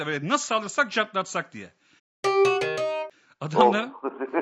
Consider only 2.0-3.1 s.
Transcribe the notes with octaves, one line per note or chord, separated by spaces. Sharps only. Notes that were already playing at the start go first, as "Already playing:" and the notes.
G4
F#4
D#3
D#4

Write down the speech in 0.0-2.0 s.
Böyle nasıl saldırsak çatlatsak diye.